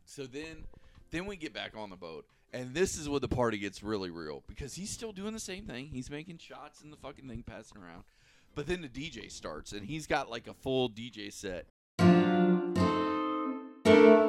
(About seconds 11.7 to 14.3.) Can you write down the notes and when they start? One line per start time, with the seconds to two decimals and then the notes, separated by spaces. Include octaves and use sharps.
11.99 F3 F#3 D4 F4
12.76 C4 D#4 A4
13.85 A3 D4 E4 A4 A#4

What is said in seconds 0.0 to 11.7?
So then, then we get back on the boat, and this is where the party gets really real because he's still doing the same thing. He's making shots and the fucking thing passing around. But then the DJ starts, and he's got like a full DJ set.